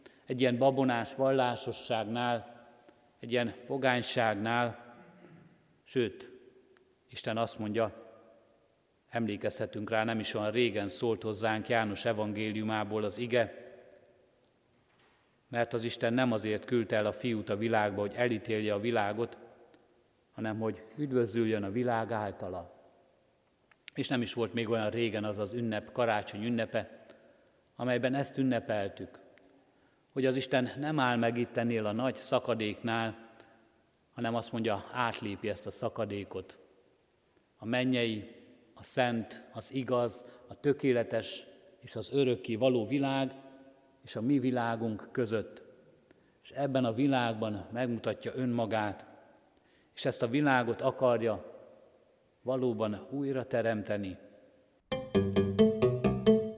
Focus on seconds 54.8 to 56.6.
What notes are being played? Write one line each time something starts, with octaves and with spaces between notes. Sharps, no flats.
C4
G2
G2
A3
B2
C2
A3